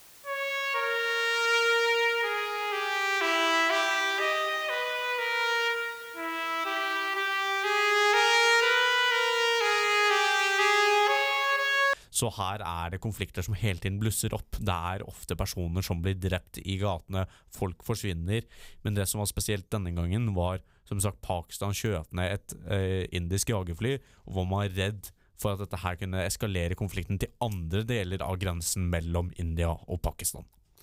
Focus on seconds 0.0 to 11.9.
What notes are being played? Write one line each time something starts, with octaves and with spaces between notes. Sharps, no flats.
C#5
A#4
G#4
G4
E4
G4
D#5
B4
A#4
E4
G4
G4
G#4
A#4
B4
A#4
G#4
G4
G#4
C#5
C#5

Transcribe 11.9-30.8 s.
Så her er det konflikter som hele tiden blusser opp. Det er ofte personer som blir drept i gatene, folk forsvinner. Men det som var spesielt denne gangen, var som sagt Pakistan kjøpte ned et eh, indisk jagerfly, og hvor man var redd for at dette her kunne eskalere konflikten til andre deler av grensen mellom India og Pakistan.